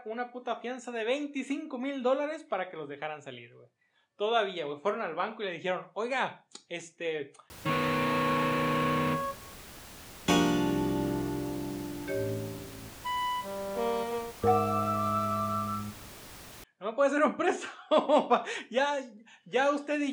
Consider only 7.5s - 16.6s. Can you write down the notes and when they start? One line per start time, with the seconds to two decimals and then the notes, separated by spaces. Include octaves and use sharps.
7.66 D#3 B3 C#5
10.28 C2 F3 A#3 D4 F#4 G4 A#4 G#5
12.08 A1 G4 C#5 D#5
13.05 B5
13.43 G3
13.77 A#3
14.44 G#2 A#4 E5 F#5 D6 E6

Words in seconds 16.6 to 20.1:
no me puede hacer un préstamo. ya, ya usted y